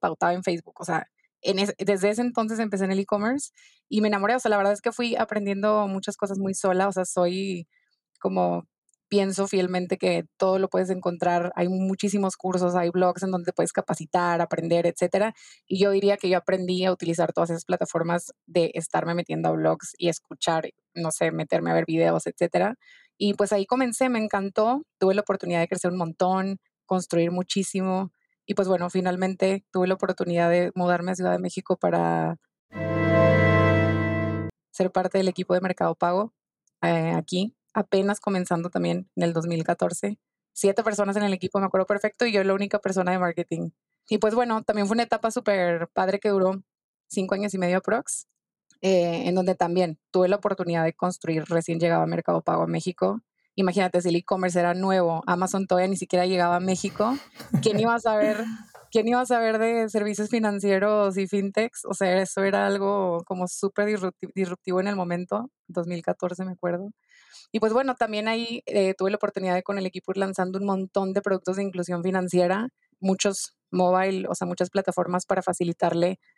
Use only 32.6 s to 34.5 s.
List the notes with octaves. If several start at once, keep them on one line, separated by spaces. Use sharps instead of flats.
G2 D#3 A3 E4 C5 E5